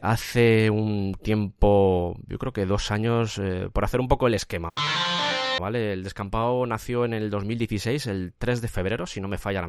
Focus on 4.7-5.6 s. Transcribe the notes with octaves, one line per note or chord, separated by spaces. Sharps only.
D3
D#3
F3
D4
C4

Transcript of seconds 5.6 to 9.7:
¿vale? El descampado nació en el 2016, el 3 de febrero, si no me falla la